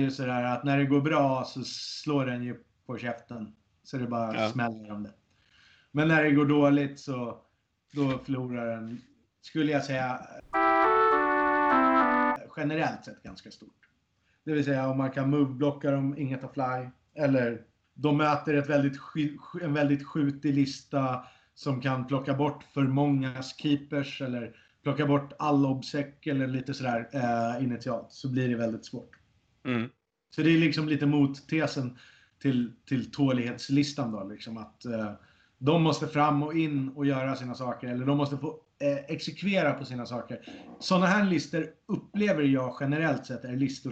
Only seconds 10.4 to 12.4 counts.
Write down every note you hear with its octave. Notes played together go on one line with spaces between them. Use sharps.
E4 G4
F#4 A4
D4 F#4
C4 E4
B3 D4